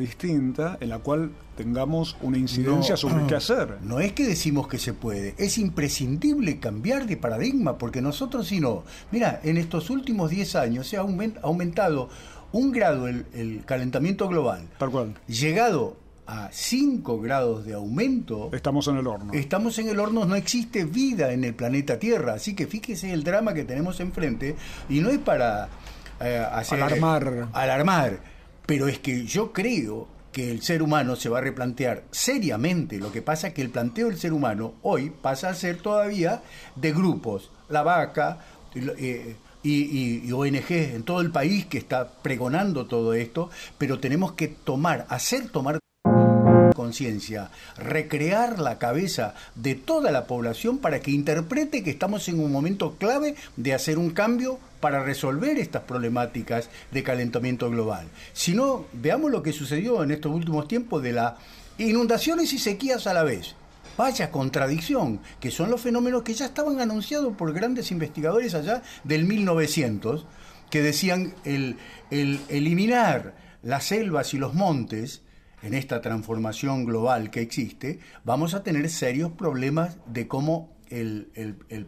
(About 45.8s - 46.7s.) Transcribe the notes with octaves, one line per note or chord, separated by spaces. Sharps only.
A#2 F3 G#3
A#2 F3 G#3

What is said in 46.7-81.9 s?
conciencia, recrear la cabeza de toda la población para que interprete que estamos en un momento clave de hacer un cambio para resolver estas problemáticas de calentamiento global. Si no, veamos lo que sucedió en estos últimos tiempos de las inundaciones y sequías a la vez. Vaya contradicción, que son los fenómenos que ya estaban anunciados por grandes investigadores allá del 1900, que decían el, el eliminar las selvas y los montes en esta transformación global que existe, vamos a tener serios problemas de cómo el,